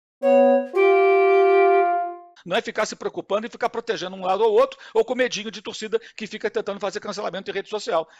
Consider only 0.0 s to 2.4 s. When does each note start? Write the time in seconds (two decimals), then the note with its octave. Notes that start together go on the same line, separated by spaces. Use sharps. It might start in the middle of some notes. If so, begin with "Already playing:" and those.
0.22 B3 C#5
0.75 F4 G4